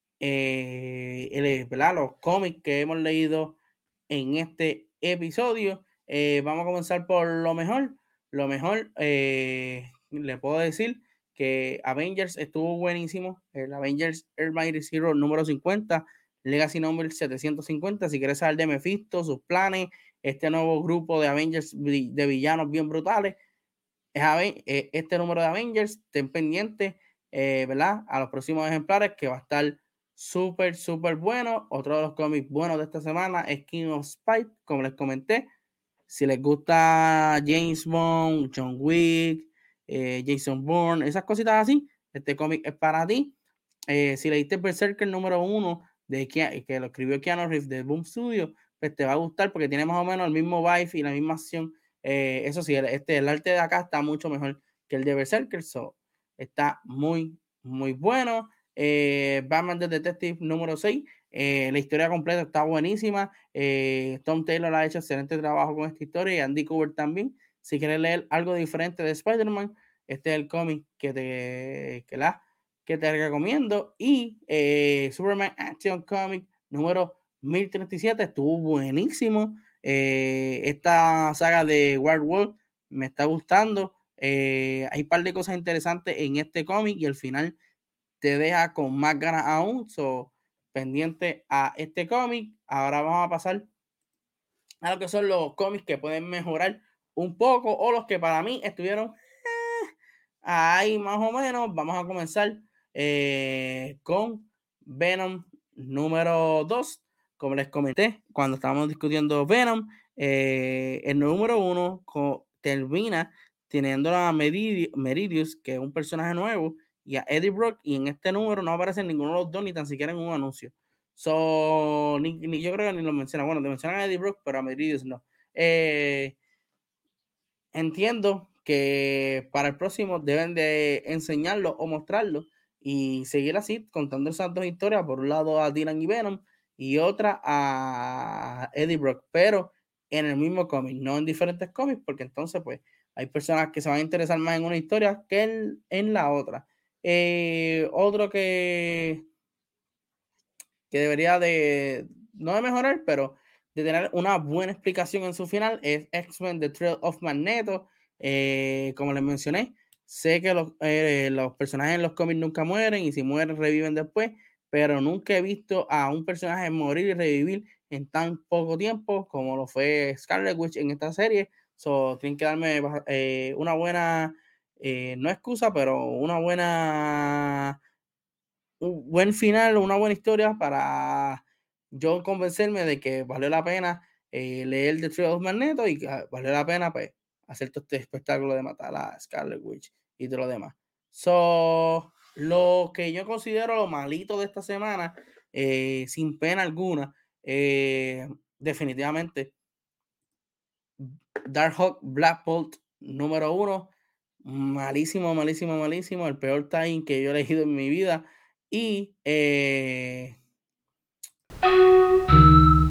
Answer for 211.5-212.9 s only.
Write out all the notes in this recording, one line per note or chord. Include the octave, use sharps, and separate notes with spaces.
F#4 F#5 D#6
C#2 D#3 E6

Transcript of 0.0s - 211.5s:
eh, los cómics que hemos leído en este episodio. Eh, vamos a comenzar por lo mejor. Lo mejor, le puedo decir que Avengers estuvo buenísimo. El Avengers Air Mighty Zero número 50, Legacy Number 750. Si quieres saber de Mephisto, sus planes, este nuevo grupo de Avengers de villanos bien brutales, eh, este número de Avengers, ten pendiente, eh, ¿verdad? A los próximos ejemplares que va a estar súper, súper bueno. Otro de los cómics buenos de esta semana es King of Spite, como les comenté. Si les gusta James Bond, John Wick, eh, Jason Bourne, esas cositas así, este cómic es para ti. si leíste Berserker número uno, de que, lo escribió Keanu Reeves de Boom Studio, pues te va a gustar porque tiene más o menos el mismo vibe y la misma acción eh, eso sí, el, este, el arte de acá está mucho mejor que el de Berserker, so, está muy, muy bueno. Eh, Batman the Detective número 6, eh, la historia completa está buenísima. Tom Taylor ha hecho excelente trabajo con esta historia y Andy Cooper también. Si quieres leer algo diferente de Spider-Man, este es el cómic que te, que la, que te recomiendo. Y Superman Action Comic número 1037 estuvo buenísimo. Eh, esta saga de World me está gustando. Eh, hay un par de cosas interesantes en este cómic y al final te deja con más ganas aún. So, pendiente a este cómic. Ahora vamos a pasar a lo que son los cómics que pueden mejorar un poco o los que para mí estuvieron eh, ahí más o menos. Vamos a comenzar con Venom número 2 como les comenté cuando estábamos discutiendo Venom, eh, el número uno termina teniendo a Meridius, que es un personaje nuevo, y a Eddie Brock, y en este número no aparece ninguno de los dos, ni tan siquiera en un anuncio. So, ni, yo creo que ni lo menciona. Bueno, te mencionan a Eddie Brock, pero a Meridius no. Eh, entiendo que para el próximo deben de enseñarlo o mostrarlo y seguir así contando esas dos historias. Por un lado a Dylan y Venom y otra a Eddie Brock, pero en el mismo cómic, no en diferentes cómics, porque entonces pues hay personas que se van a interesar más en una historia que en, la otra. Eh, otro que, que debería de, no de mejorar, pero de tener una buena explicación en su final es X-Men The Trail of Magneto. Eh, como les mencioné, sé que los, eh, los personajes en los cómics nunca mueren y si mueren reviven después, pero nunca he visto a un personaje morir y revivir en tan poco tiempo como lo fue Scarlet Witch en esta serie. So, tienen que darme eh, una buena, no excusa, pero una buena, un buen final, una buena historia para yo convencerme de que valió la pena eh, leer The Trio of Magneto y que valió la pena pues, hacer todo este espectáculo de matar a Scarlet Witch y de lo demás. So, lo que yo considero lo malito de esta semana, sin pena alguna, definitivamente Darkhawk Black Bolt número uno. Malísimo, malísimo, malísimo. El peor time que yo he elegido en mi vida. Y eh,